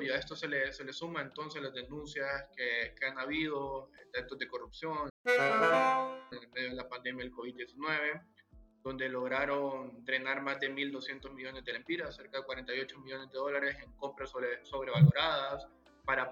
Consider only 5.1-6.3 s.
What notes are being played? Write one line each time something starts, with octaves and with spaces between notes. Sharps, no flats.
B3
C#3
A3
E3
C4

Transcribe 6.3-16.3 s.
en medio de la pandemia del COVID-19, donde lograron drenar más de 1.200 millones de lempiras, cerca de 48 millones de dólares en compras sobre, sobrevaloradas para